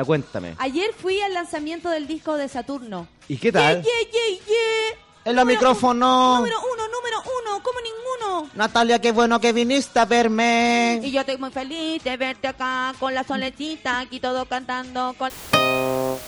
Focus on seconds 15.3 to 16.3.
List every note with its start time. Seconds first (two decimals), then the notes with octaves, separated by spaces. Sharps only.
15.53 C3 D#5